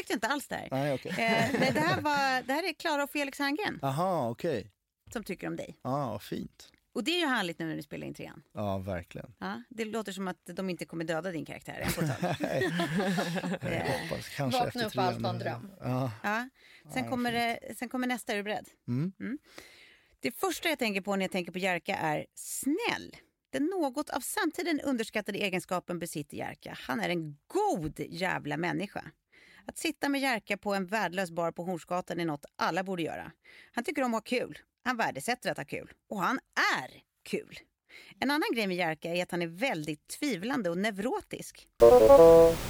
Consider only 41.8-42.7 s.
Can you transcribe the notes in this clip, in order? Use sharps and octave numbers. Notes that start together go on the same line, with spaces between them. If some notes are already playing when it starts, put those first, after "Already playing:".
A#2
B3
A2
C#4
E3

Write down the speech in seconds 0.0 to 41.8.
tyckte inte alls det här. Nej, okej. Eh, nej, det, här var, det här är Klara och Felix Herngren Aha, okej. Som tycker om dig. Ja, ah, fint. Och det är ju härligt nu när du spelar in trean. Ja, verkligen. Ja, det låter som att de inte kommer döda din karaktär än på ett tag. Jag hoppas kanske Vakna efter upp och allt trean. var en dröm. Ja, Ja. Sen, kommer det, sen kommer nästa, är du beredd? Mm. Det första jag tänker på när jag tänker på Jerka är snäll. Den något av samtiden underskattade egenskapen besitter Jerka. Han är en god jävla människa. Att sitta med Jerka på en värdelös bar på Hornsgatan är något alla borde göra. Han tycker om att ha kul. Han värdesätter att ha kul. Och han är kul. En annan grej med Jerka är att han är väldigt tvivlande och neurotisk.